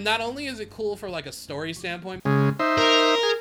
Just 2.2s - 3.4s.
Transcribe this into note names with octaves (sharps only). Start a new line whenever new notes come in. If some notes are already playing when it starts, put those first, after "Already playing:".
C#3 G#3
D#4 C5 E5
A#4
G#4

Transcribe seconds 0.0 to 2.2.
not only is it cool for like a story standpoint,